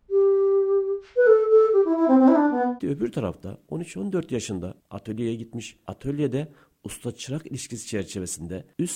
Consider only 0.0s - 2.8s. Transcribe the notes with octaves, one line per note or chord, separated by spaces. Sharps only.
G4
B4
A4
A4
G4
E4
E4
C4
C4
E4
D4
B3